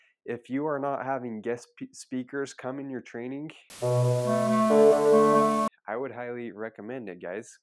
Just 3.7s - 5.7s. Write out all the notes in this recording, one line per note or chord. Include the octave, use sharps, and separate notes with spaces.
B2
B2
A3
A3
D3
D3
A3
A3